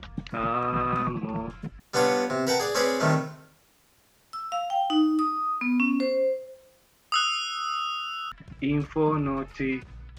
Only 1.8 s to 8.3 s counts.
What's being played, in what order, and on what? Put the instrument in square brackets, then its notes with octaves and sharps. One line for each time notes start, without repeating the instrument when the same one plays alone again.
[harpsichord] G3 B3 D4 F4 C#5
C3
A#4 B4 F#5 G5 A5
G#4 D5
C4 C#4 G#4 B4 D5 B5
C3 D#3 G3 A3
[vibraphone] E6
F5
G5
D#4
D#6
B3
C#4
C5
[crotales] D#6 E6 F#6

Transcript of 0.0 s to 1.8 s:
アモ